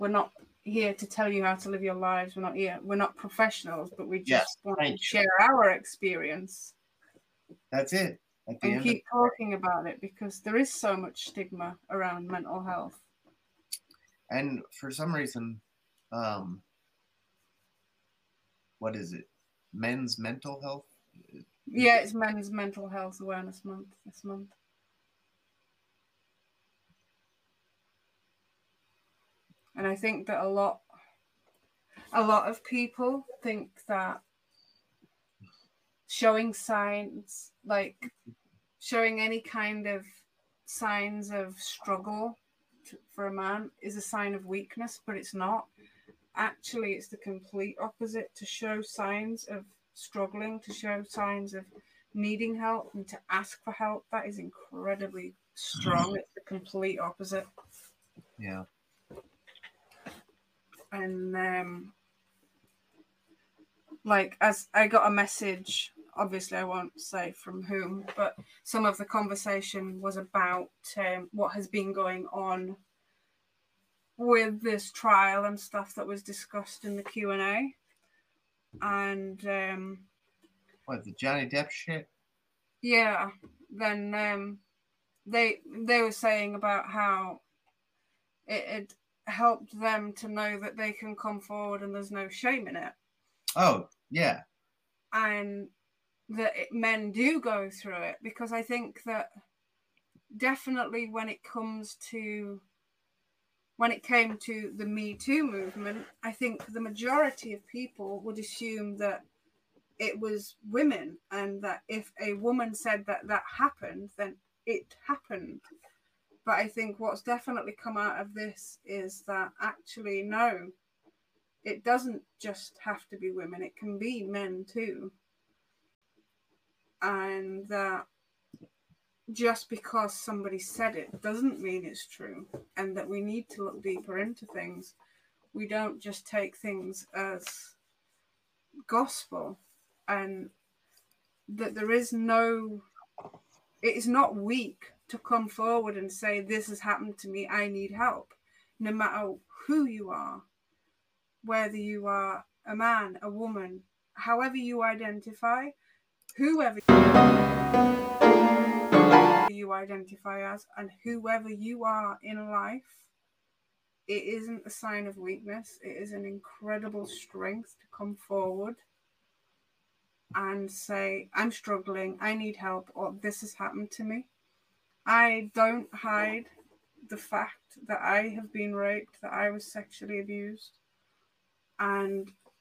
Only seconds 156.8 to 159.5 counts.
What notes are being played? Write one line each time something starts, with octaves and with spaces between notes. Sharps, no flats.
E2 B2 F#3 G3 A#3
C#2 B3 F#4 D#5 D#6
B3
A3 A#3 F4 G#4 A#4 D5
D3 F3 G#4 D5 C#6
F4 F#4 A#4 G#5 A5 B5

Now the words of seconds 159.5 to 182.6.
you identify as, and whoever you are in life. It isn't a sign of weakness, it is an incredible strength to come forward and say, I'm struggling, I need help, or this has happened to me. I don't hide the fact that I have been raped, that I was sexually abused, and